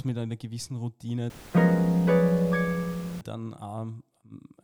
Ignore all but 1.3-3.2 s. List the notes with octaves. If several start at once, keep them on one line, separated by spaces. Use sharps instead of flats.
F3 F#3 G#3 B3 C#4 A#4
G#4 B4 C#5 D5
D6 G#6 C#7